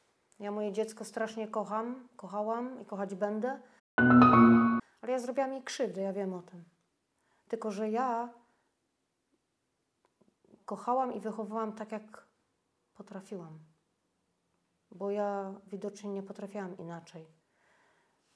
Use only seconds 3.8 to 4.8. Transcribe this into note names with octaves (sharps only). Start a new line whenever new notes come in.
B2 F#6
E6
D#6
A#2 C#6